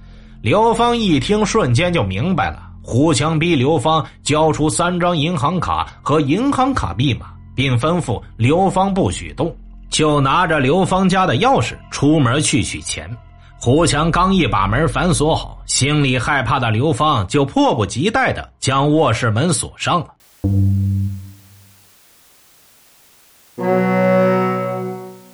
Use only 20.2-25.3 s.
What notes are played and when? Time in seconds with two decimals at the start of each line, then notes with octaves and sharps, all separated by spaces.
20.44 G2
23.59 B2 F#3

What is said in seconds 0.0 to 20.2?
刘芳一听，瞬间就明白了。胡强逼刘芳交出三张银行卡和银行卡密码，并吩咐刘芳不许动，就拿着刘芳家的钥匙出门去取钱。胡强刚一把门反锁好，心里害怕的刘芳就迫不及待的将卧室门锁上了。